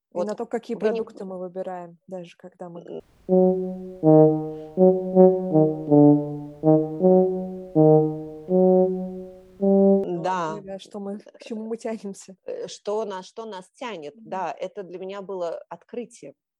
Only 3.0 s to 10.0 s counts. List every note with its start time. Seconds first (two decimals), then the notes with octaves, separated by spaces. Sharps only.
3.29 F#3
4.03 D#3
4.78 F#3
5.15 F#3
5.52 D#3
5.89 D3
6.64 D#3
7.01 F#3
7.76 D#3
8.50 F#3
9.62 G3